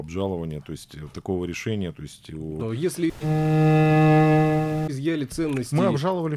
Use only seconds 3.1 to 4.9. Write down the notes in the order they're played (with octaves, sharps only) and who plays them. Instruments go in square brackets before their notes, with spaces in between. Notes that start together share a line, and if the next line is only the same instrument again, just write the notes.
[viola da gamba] D#3